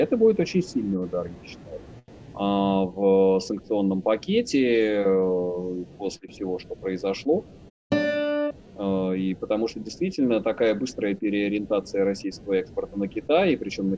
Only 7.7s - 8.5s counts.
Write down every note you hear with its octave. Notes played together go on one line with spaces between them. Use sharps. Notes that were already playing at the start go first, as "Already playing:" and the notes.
D4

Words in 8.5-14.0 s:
А, и потому что действительно такая быстрая переориентация российского экспорта на Китай, и причем на